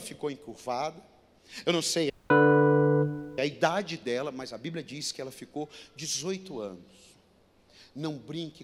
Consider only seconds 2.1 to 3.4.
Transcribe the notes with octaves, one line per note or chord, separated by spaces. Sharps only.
D3 B4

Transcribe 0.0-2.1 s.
ficou encurvada. Eu não sei